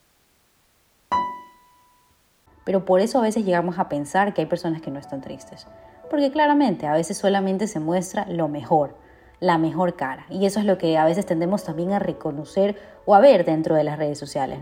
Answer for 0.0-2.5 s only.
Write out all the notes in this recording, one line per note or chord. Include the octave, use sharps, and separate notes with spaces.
B5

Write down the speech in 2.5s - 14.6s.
pero por eso a veces llegamos a pensar que hay personas que no están tristes. Porque claramente a veces solamente se muestra lo mejor, la mejor cara. Y eso es lo que a veces tendemos también a reconocer o a ver dentro de las redes sociales.